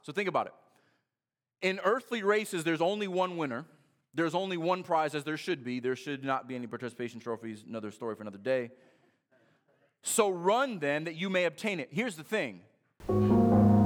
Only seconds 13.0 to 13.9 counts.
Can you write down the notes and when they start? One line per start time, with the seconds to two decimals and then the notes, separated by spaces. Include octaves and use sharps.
13.09 G#2 F#4
13.29 F3 A#3
13.52 G#2